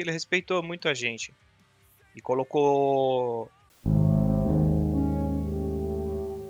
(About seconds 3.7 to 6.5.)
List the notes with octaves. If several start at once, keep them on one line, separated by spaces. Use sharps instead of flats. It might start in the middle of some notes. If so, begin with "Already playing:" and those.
G#1 A2 C3
D#2 G#2
C#4
A2 G4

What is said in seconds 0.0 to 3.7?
Ele respeitou muito a gente. E colocou